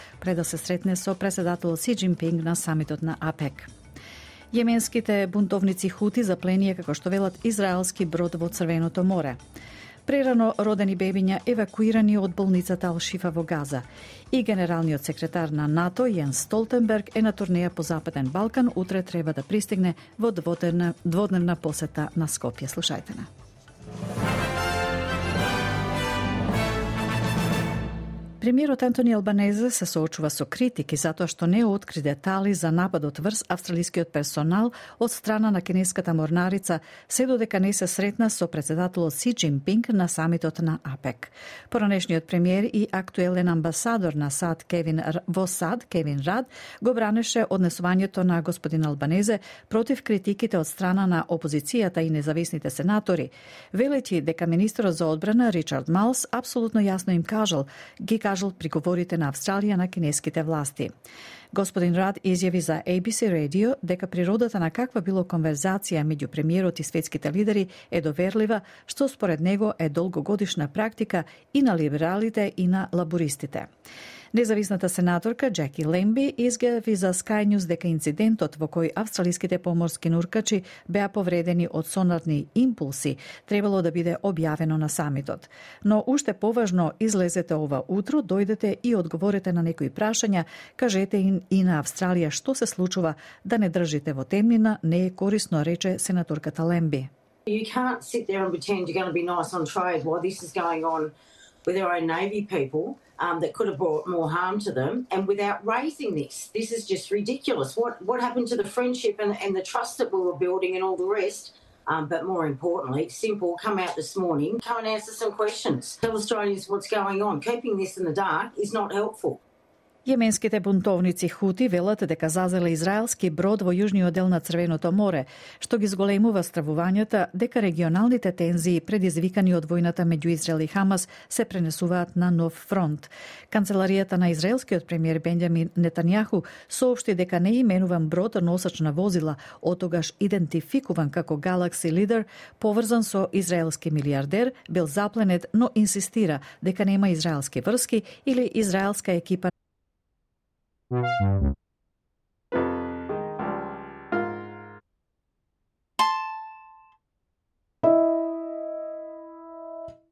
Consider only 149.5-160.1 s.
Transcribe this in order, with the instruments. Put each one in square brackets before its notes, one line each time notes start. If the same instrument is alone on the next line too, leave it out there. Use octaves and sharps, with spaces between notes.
[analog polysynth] B2
F5
G2
C#2
[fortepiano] F2 C3 F4 B4
D#3 G#3 D#4
C#2 F3 G3
G#2 F4 A#4 F5 F6
[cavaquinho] A5 C6
[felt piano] E4 D#5 E5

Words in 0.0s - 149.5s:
пред да се сретне со председател Си Джинпинг на самитот на АПЕК. Јеменските бунтовници Хути запление како што велат израелски брод во Црвеното море прерано родени бебиња евакуирани од болницата Алшифа во Газа. И генералниот секретар на НАТО Јен Столтенберг е на турнеја по Западен Балкан, утре треба да пристигне во дводневна, дводневна посета на Скопје. Слушајте на. Премиерот Антони Албанезе се соочува со критики затоа што не откри детали за нападот врз австралискиот персонал од страна на кинеската морнарица, се додека не се сретна со председателот Си Джинпинг на самитот на АПЕК. Поранешниот премиер и актуелен амбасадор на САД Кевин во САД Кевин Рад го бранеше однесувањето на господин Албанезе против критиките од страна на опозицијата и независните сенатори, велејќи дека министерот за одбрана Ричард Малс апсолутно јасно им кажал ги искажал приговорите на Австралија на кинеските власти. Господин Рад изјави за ABC Radio дека природата на каква било конверзација меѓу премиерот и светските лидери е доверлива, што според него е долгогодишна практика и на либералите и на лабористите. Независната сенаторка Джеки Лемби изјави за Sky News дека инцидентот во кој австралиските поморски нуркачи беа повредени од сонарни импулси требало да биде објавено на самитот. Но уште поважно излезете ова утро, дојдете и одговорете на некои прашања, кажете им и на Австралија што се случува да не држите во темнина, не е корисно, рече сенаторката Лемби. You can't sit there and pretend you're going to be nice on trade while this is going on with our own Navy people um, that could have brought more harm to them. And without raising this, this is just ridiculous. What what happened to the friendship and, and the trust that we were building and all the rest? Um, but more importantly, simple, come out this morning, come and answer some questions. Tell Australians what's going on. Keeping this in the dark is not helpful. Јеменските бунтовници Хути велат дека зазеле израелски брод во јужниот дел на Црвеното море, што ги зголемува стравувањата дека регионалните тензии предизвикани од војната меѓу Израел и Хамас се пренесуваат на нов фронт. Канцеларијата на израелскиот премиер Бенјамин Нетањаху соопшти дека не именуван брод носач на возила, отогаш идентификуван како Galaxy Leader, поврзан со израелски милиардер, бил запленет, но инсистира дека нема израелски врски или израелска екипа